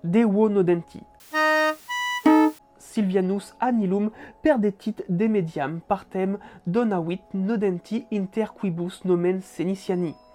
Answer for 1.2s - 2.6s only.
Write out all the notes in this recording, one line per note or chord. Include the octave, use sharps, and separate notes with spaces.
D#4 D#5 A#5
B5
D#4 A4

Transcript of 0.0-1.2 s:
Devo nodenti.